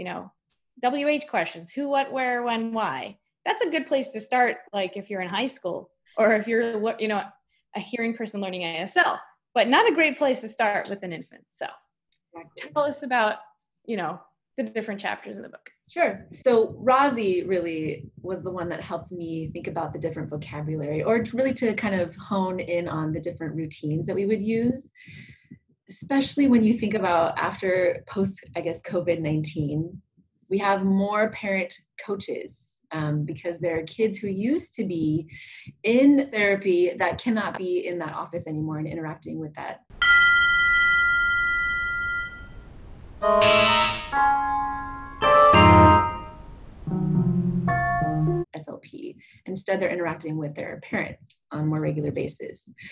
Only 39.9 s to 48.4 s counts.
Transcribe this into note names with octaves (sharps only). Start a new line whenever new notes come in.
F6 B6 G7
G#3 A3 D#5
A2 E4
D#5 A#5
C#4 C6
C4 A4 D5 E5
F2 G#2 D#4 D#5 G5 A#5 C6 E6
D#3 F#3
C3 F3 F#3
C2 F5 C#6 A6
D#3
F4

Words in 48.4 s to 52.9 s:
SLP. Instead, they're interacting with their parents on a more regular basis.